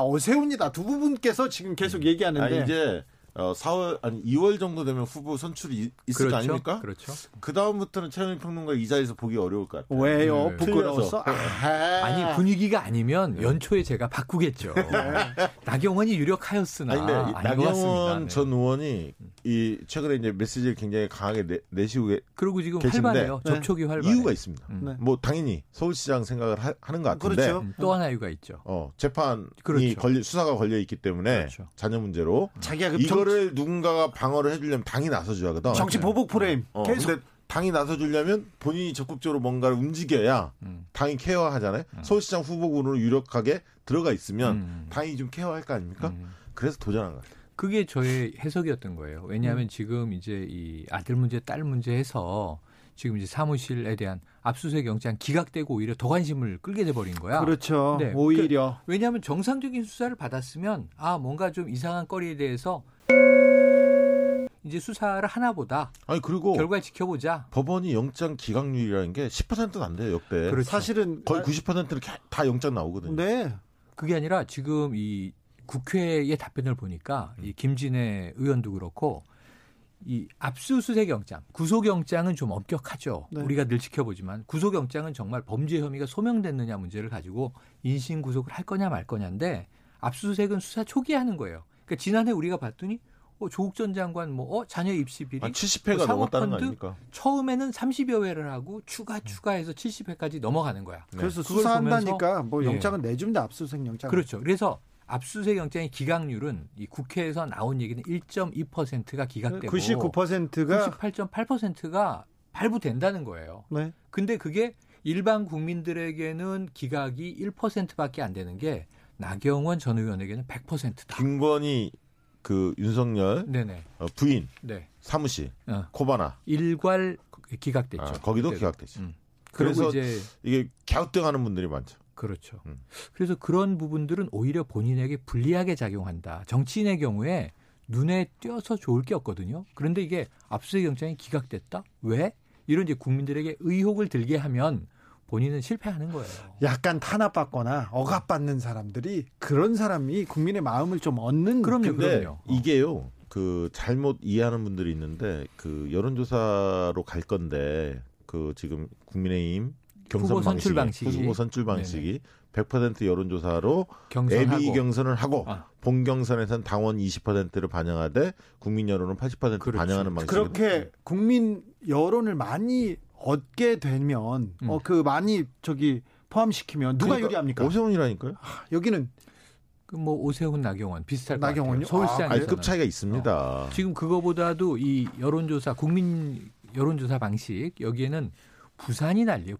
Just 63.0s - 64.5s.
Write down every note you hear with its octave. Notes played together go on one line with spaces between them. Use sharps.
B3 C5 C#5 C#7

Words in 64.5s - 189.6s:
이제 수사를 하나 보다 아니 그리고 결과를 지켜보자. 법원이 영장 기각률이라는 게 10%는 안 돼요 역대. 그렇죠. 사실은 거의 90%는 다 영장 나오거든요. 네. 그게 아니라 지금 이 국회의 답변을 보니까 이 김진애 의원도 그렇고 이 압수수색 영장, 구속 영장은 좀 엄격하죠. 네. 우리가 늘 지켜보지만 구속 영장은 정말 범죄 혐의가 소명됐느냐 문제를 가지고 인신 구속을 할 거냐 말 거냐인데 압수수색은 수사 초기에 하는 거예요. 그러니까 지난해 우리가 봤더니 어, 조국 전 장관 뭐 어, 자녀 입시 비리 한 70회가 뭐 넘었다는 거 사모펀드 아닙니까? 처음에는 30여 회를 하고 추가 추가해서 70회까지 넘어가는 거야. 그래서 그걸 수사한다니까 뭐 예. 영장은 내준다 압수수색 영장. 그렇죠. 그래서 압수수색 영장의 기각률은 이 국회에서 나온 얘기는 1.2%가 기각되고 99%가 98.8%가 발부된다는 거예요. 네. 근데 그게 일반 국민들에게는 기각이 1%밖에 안 되는 게 나경원 전 의원에게는 100%다. 김건희 그 윤석열 네네. 어, 부인 네. 사무실 어. 코바나 일괄 기각됐죠. 아, 거기도 그때도. 기각되죠. 음. 그래서 그래서 이제 이게 갸우뚱하는 분들이 많죠. 그렇죠. 음. 그래서 그런 부분들은 오히려 본인에게 불리하게 작용한다. 정치인의 경우에 눈에 띄어서 좋을 게 없거든요. 그런데 이게 압수수색 영장이 기각됐다? 왜? 이런 이제 국민들에게 의혹을 들게 하면 본인은 실패하는 거예요. 약간 탄압받거나 억압받는 사람들이 그런 사람이 국민의 마음을 좀 얻는 그럼요, 그럼요. 이게요. 그 잘못 이해하는 분들이 있는데 그 여론조사로 갈 건데 그 지금 국민의힘 경선 후보 선출 방식이, 방식이. 후보 선출 방식이 100% 여론조사로 경선하고. 예비 경선을 하고 아. 본 경선에선 당원 20%를 반영하되 국민 여론은 80% 그렇죠. 반영하는 방식. 그렇게 국민 여론을 많이 얻게 되면 음. 어그 많이 저기 포함시키면 누가 유리합니까? 그러니까 오세훈이라니까요. 여기는 그뭐 오세훈, 나경원 비슷할 것 나경원요? 서울시장 아니 급 차이가 있습니다. 지금 그거보다도 이 여론조사 국민 여론조사 방식 여기에는 부산이 난리예요.